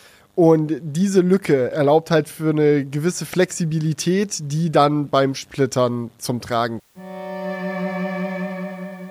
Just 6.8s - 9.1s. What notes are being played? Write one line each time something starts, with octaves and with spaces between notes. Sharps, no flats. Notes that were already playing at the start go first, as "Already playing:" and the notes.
F#3 D5